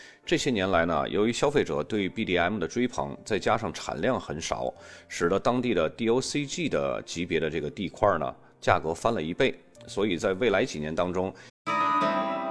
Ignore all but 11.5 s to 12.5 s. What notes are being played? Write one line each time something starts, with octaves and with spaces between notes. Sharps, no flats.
E4 D5 A#5 D#6
D4
G3 C4 C#4 E5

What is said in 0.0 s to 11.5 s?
这些年来呢，由于消费者对 BDM 的追捧，再加上产量很少，使得当地的 DOCG 的级别的这个地块呢，价格翻了一倍。所以在未来几年当中